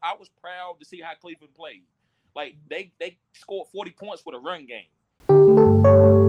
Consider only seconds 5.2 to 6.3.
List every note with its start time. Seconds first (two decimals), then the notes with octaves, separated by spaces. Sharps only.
5.29 D3 G4
5.48 A3
5.57 A4
5.66 G2
5.84 A3 C#5
6.04 A3